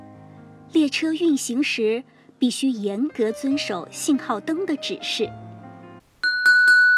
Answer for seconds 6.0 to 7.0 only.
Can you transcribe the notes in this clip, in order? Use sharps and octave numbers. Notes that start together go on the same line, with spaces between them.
F#6
F#6
F#6